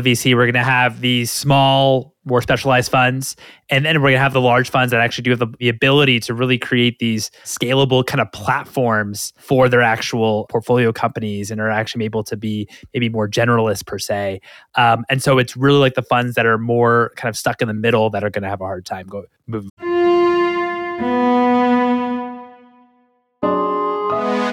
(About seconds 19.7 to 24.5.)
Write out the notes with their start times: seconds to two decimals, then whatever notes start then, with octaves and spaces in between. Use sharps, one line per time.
19.81 F4
21.02 B3
23.43 F#3 D4 G#4 C6
24.10 G#3 B3 E5 D#6